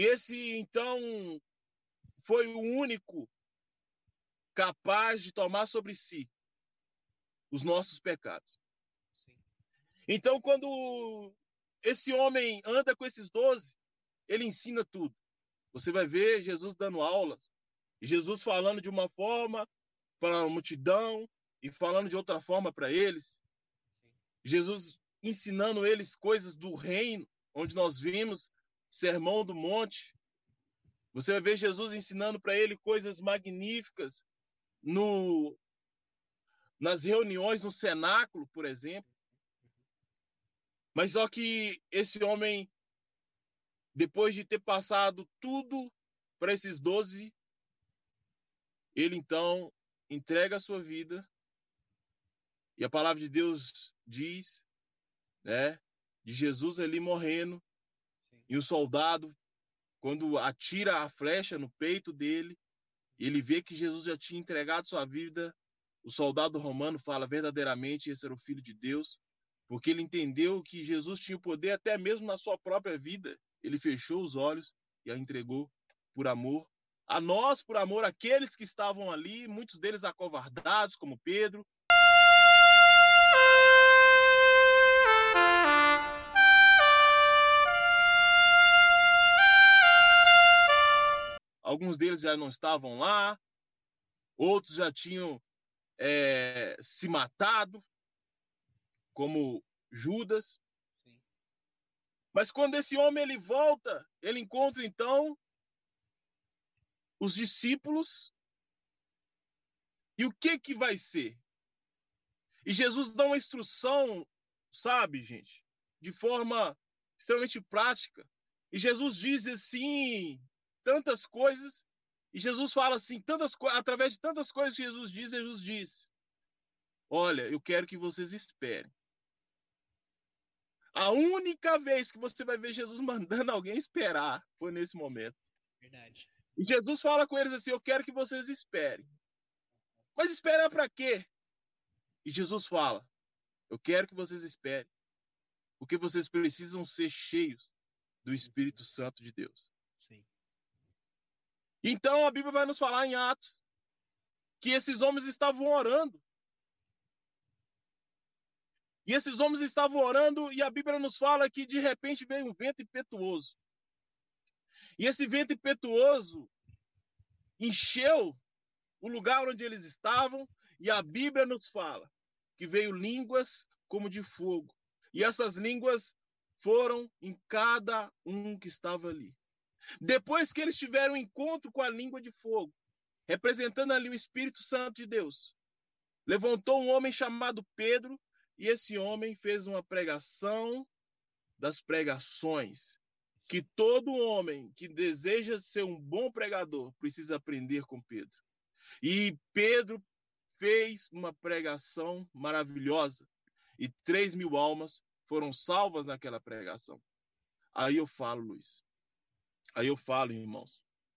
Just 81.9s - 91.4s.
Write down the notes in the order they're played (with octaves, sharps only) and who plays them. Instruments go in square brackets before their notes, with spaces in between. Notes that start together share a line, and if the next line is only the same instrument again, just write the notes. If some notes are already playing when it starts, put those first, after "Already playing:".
Already playing: [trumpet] F5
C5
A4
F4
D4
G5
D5
F5
G5
F5
F5
D5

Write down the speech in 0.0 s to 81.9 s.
esse então foi o único capaz de tomar sobre si os nossos pecados. Sim. Então, quando esse homem anda com esses doze, ele ensina tudo. Você vai ver Jesus dando aulas, Jesus falando de uma forma para a multidão e falando de outra forma para eles. Sim. Jesus ensinando eles coisas do reino, onde nós vimos Sermão do Monte, você vai ver Jesus ensinando para ele coisas magníficas no nas reuniões no cenáculo, por exemplo. Mas só que esse homem, depois de ter passado tudo para esses doze, ele então entrega a sua vida. E a palavra de Deus diz, né, de Jesus ali morrendo, Sim. e o soldado quando atira a flecha no peito dele, ele vê que Jesus já tinha entregado sua vida. O soldado romano fala verdadeiramente esse era o filho de Deus, porque ele entendeu que Jesus tinha o poder até mesmo na sua própria vida. Ele fechou os olhos e a entregou por amor a nós, por amor àqueles que estavam ali, muitos deles acovardados, como Pedro,